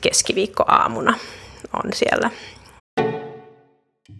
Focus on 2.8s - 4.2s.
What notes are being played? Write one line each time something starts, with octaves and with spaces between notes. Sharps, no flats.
C#3 A3 F#4